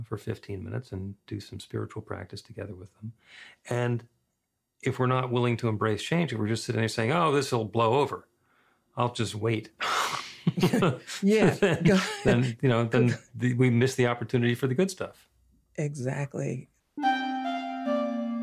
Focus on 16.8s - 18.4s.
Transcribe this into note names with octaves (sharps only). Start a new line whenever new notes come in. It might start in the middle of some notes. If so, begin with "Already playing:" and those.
D4
C4 G5
F5
A#3 D5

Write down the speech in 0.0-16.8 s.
for 15 minutes and do some spiritual practice together with them. And if we're not willing to embrace change, if we're just sitting there saying, "Oh, this will blow over," I'll just wait. Yeah. then, then you know, then the, we miss the opportunity for the good stuff. Exactly.